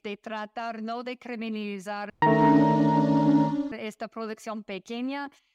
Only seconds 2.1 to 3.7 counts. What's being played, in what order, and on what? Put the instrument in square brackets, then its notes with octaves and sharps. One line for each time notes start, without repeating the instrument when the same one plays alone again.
[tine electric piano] D#3 A3 [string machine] C#4 D4 [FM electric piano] A#5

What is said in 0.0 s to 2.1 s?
de tratar no de criminalizar